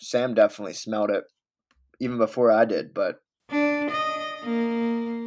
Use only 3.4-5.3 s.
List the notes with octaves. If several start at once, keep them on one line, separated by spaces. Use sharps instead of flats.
D4
D#5
A#3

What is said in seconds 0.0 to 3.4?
Sam definitely smelled it, even before I did. But